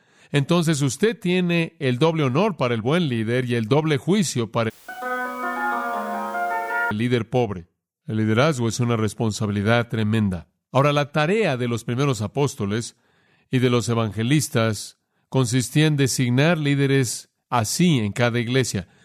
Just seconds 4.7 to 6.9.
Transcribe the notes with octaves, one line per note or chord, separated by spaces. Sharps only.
F#5
B3
C#5
F4
G#5
A#3
G#3
G5
F5
A4
A#4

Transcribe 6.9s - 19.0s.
el líder pobre. El liderazgo es una responsabilidad tremenda. Ahora, la tarea de los primeros apóstoles y de los evangelistas consistía en designar líderes así en cada iglesia.